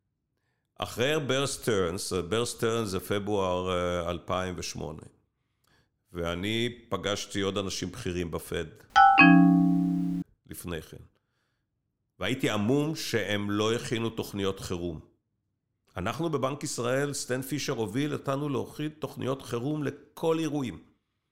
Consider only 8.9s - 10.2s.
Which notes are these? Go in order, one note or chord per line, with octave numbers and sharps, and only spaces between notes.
G5 G#5 E6 F#6
F3 C#4 D#4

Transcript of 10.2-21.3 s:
לפני כן, והייתי עמום שהם לא הכינו תוכניות חירום. אנחנו בבנק ישראל, סטן פישר הוביל אותנו להוכיד תוכניות חירום לכל אירועים.